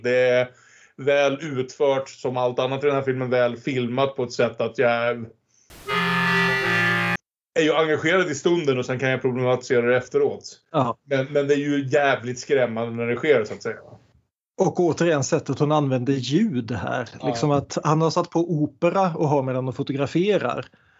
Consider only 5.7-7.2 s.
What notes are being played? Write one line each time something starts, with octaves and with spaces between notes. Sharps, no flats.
C3 F3 G#4
G4
A#2 F3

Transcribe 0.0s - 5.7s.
Det är väl utfört som allt annat i den här filmen. Väl filmat på ett sätt att jag